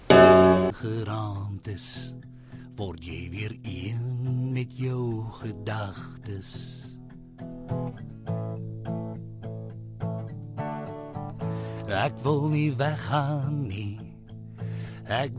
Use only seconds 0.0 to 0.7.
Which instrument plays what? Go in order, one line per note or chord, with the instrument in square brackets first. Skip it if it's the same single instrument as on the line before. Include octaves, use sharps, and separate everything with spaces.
[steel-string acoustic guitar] F#2